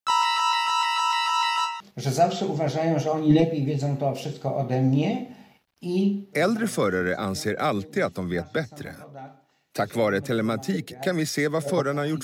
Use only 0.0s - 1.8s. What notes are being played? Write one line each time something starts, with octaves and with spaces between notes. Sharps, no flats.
A#5 B5 E6